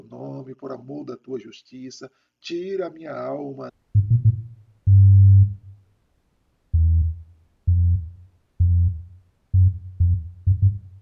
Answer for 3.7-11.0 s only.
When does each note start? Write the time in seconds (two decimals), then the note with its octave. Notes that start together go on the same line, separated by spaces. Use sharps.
3.95 G#2
4.10 A#2
4.25 A2
4.87 G2
6.74 E2
7.67 F2
8.60 F2
9.54 F#2
10.00 F2
10.47 F#2
10.62 G2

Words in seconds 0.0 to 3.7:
nome, por amor da tua justiça. Tira a minha alma